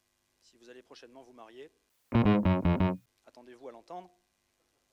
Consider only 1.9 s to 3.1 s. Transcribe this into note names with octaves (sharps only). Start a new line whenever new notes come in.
A#2
G#2
F#2
F2
F#2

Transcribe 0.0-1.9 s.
Si vous allez prochainement vous marier,